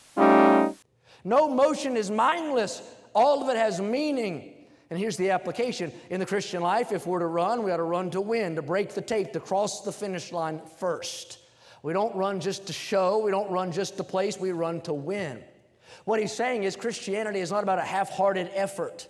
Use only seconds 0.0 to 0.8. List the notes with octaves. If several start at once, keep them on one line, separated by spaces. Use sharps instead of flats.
G3 A3 C#4 D#4 F4 G4